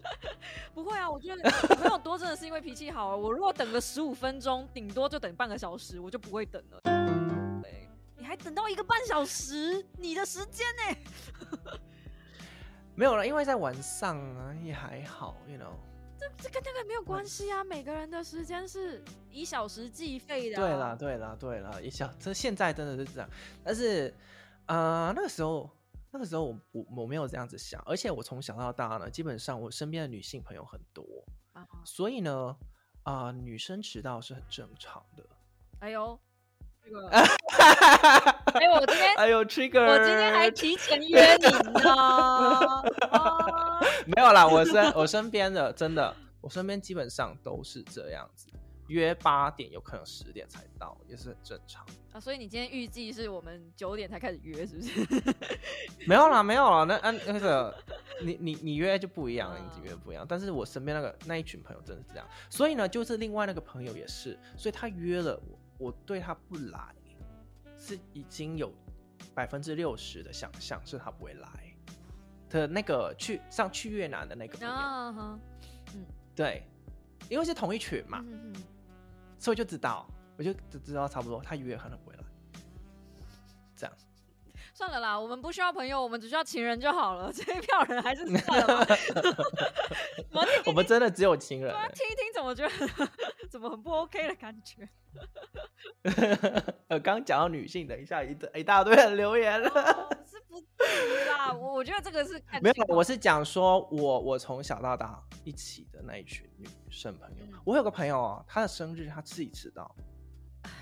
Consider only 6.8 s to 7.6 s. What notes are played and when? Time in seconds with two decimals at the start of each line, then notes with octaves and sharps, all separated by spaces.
6.85 G2 F4
7.07 E3
7.29 G2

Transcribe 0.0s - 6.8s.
不会啊，我觉得朋友多真的是因为脾气好啊。我如果等个十五分钟，顶多就等半个小时，我就不会等了。